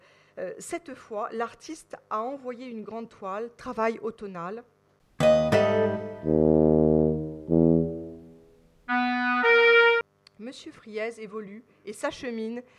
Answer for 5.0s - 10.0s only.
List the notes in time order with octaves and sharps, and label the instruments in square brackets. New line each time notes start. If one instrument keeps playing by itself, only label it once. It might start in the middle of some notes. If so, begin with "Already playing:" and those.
[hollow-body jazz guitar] D#2 [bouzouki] B4 D#5
[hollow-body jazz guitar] G#2 G3 E5 [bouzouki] A4 D#5
[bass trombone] D#2
E2
[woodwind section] B3
A#4